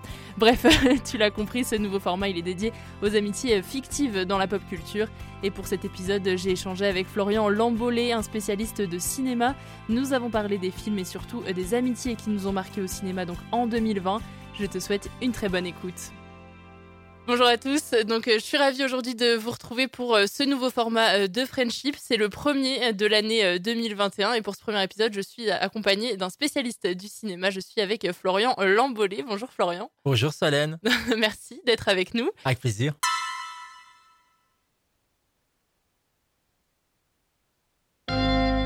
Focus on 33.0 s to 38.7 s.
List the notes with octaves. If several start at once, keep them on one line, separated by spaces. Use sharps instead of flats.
B5 C6 E6 A6
G#1 C4 F5